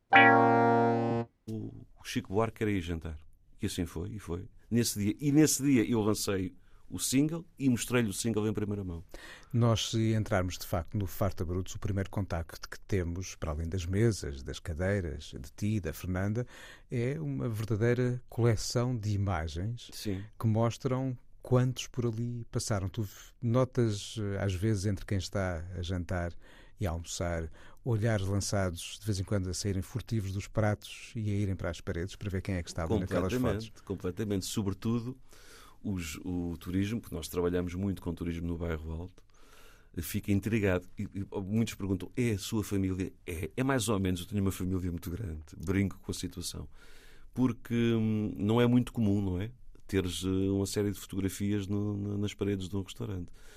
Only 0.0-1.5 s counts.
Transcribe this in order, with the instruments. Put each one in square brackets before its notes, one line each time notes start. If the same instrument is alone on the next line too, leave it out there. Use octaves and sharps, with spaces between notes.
[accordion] A#2 [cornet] A#3 [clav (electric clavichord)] C#4 A#4 D5 [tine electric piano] G5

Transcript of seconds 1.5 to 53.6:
O Chico Buarque quer ir jantar. E assim foi, e foi. Nesse dia. E nesse dia eu lancei o single e mostrei-lhe o single em primeira mão. Nós, se entrarmos de facto no Farta Brutos, o primeiro contacto que temos, para além das mesas, das cadeiras, de ti, da Fernanda, é uma verdadeira coleção de imagens Sim. que mostram quantos por ali passaram. Tu notas, eh, às vezes, entre quem está a jantar e a almoçar, olhares lançados de vez em quando a saírem furtivos dos pratos e a irem para as paredes para ver quem é que estava naquelas fotos. Completamente, sobretudo os, o turismo, porque nós trabalhamos muito com turismo no bairro Alto, fica intrigado. E, e, muitos perguntam: é a sua família? É, é mais ou menos. Eu tenho uma família muito grande, brinco com a situação, porque hum, não é muito comum, não é? Teres uh, uma série de fotografias no, nas paredes de um restaurante.